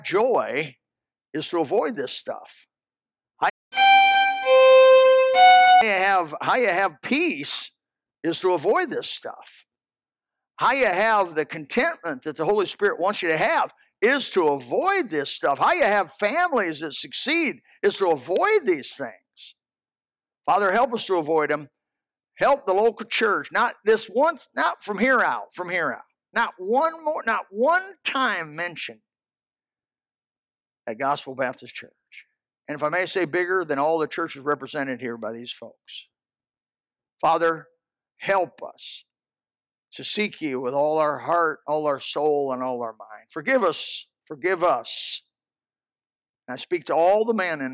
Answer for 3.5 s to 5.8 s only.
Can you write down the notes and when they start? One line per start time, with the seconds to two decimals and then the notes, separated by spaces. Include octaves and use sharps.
3.74 G5
4.44 C5
5.35 F#5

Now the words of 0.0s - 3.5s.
joy is to avoid this stuff. How